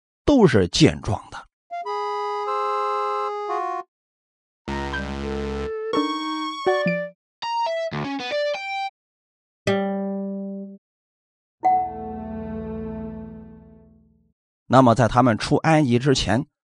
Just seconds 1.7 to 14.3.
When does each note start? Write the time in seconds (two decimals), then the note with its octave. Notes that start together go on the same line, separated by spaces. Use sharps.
1.72 F5
1.86 G#4 B5
2.47 C5 E6
3.49 F4 F#4
4.68 C#2 A#5
4.93 G3 B5 G6
5.23 A4
5.93 D4 D#4 A4 A#4 C#6
6.66 F#4 D5 F#5
6.86 F3 D7
7.43 A#5
7.66 E5
7.92 D2
8.04 C#4
8.20 B3
8.32 D5
8.55 G5
9.67 G3
11.63 B1 E2 A3 E4 F#5